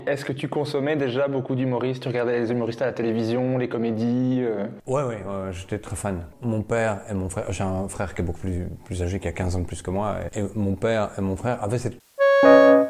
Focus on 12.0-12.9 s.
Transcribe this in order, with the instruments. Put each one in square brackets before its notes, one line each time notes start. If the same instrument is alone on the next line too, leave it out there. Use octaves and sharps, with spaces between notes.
[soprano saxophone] C#5
[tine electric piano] C#4 B4 D#5